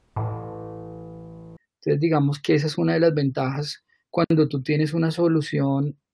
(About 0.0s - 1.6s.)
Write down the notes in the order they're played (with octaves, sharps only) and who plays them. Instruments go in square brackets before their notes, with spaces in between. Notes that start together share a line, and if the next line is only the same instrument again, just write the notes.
[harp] A1 [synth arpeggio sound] A2